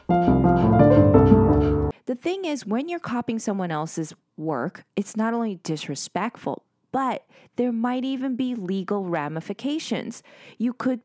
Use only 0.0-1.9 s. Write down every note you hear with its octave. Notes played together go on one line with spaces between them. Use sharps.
F3 F5
C2
F3 F5
A2
F5
D3 D5
C5
G2
C2 A4
A3
D2